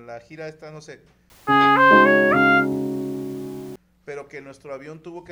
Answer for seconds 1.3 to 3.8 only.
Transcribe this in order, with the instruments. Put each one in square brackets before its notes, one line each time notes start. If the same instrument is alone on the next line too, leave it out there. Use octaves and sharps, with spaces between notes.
[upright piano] C#3 [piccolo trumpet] G#4
[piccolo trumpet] C5
[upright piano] G#3 D#4 F#4
[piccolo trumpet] C#5
[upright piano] C#3 [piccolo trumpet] F5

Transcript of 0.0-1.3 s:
la gira esta, no sé.